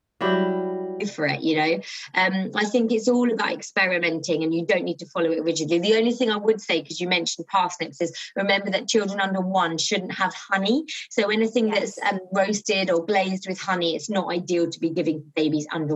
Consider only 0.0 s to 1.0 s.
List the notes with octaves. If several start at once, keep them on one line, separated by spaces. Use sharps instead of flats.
F#3 G3 E4 G4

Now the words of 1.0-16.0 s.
for it you know? Um, i think it's all about experimenting and you don't need to follow it rigidly. The only thing i would say because you mentioned parsnips is remember that children under one shouldn't have honey. So anything yes. that's um, roasted or glazed with honey it's not ideal to be giving babies under